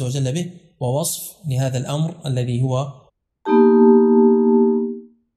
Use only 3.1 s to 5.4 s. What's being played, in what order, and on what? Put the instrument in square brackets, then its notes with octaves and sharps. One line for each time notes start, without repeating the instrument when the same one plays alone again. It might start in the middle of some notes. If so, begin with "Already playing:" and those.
[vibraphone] A#3 B3 D#4 G4 A5